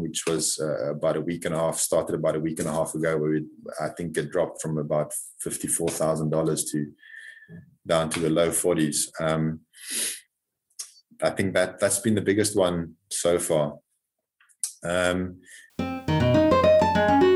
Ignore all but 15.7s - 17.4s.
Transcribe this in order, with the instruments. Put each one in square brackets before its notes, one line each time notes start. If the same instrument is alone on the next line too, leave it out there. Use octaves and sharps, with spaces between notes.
[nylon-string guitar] C4
D#3
B2
D#4
C5
D#5
A5
G#3
C#4
F#4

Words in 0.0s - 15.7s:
which was uh, about a week and a half, started about a week and a half ago, where we, I think it dropped from about fifty four thousand dollars to down to the low forties. Um, I think that that's been the biggest one so far. Um,